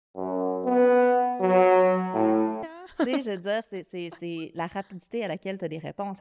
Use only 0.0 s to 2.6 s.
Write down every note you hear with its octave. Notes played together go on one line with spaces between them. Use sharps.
F#2
B3
F#3
A2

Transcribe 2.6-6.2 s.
Mm. hein? tu sais, je veux dire, c'est- c'est c'est la rapidité à laquelle tu as des réponses.